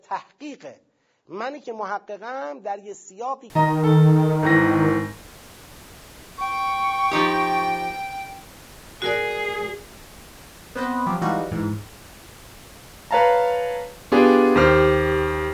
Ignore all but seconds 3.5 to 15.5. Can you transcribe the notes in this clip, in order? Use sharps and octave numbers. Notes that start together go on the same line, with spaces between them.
D#3 D#5 A#5
A4
G#1 E3 A#6
G5 C#6
F3 D#4 G4
F#4 G#4 A#4 D5
B3 C4 B4 C5 D#5
F3 F#3 G4
E3 G3 G#3 D#4 F4 F#4
G#2 E3
B4 C#5 F5 A5 A#5
B3 D4 F4 G4 G#4
D#2 G4 C5 F6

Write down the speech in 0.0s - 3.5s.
تحقیقه. منی که محققم در یه سیاقی